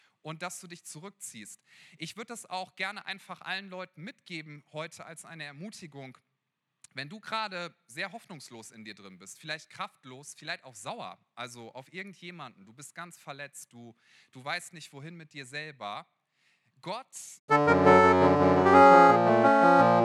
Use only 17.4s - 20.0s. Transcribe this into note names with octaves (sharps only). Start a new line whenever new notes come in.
D3 A4
F#2 A#4
F#3 A4
F#2
D3
F#2
F#3
G4
C#4 G#4
F3
A#2
A3
C#4
F3
A#2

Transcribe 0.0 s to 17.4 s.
und dass du dich zurückziehst. Ich würde das auch gerne einfach allen Leuten mitgeben heute als eine Ermutigung. Wenn du gerade sehr hoffnungslos in dir drin bist, vielleicht kraftlos, vielleicht auch sauer, also auf irgendjemanden, du bist ganz verletzt, du, du weißt nicht, wohin mit dir selber, Gott